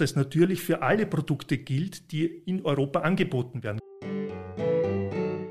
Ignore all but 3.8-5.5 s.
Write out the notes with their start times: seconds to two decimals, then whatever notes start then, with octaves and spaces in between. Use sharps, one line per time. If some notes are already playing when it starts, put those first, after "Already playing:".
Already playing: G4
4.02 D3 G3
4.29 F#2
4.57 C#3 E3 A3
4.84 G2 G4
5.11 D#3 F#3 A4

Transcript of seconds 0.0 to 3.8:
das natürlich für alle Produkte gilt, die in Europa angeboten werden.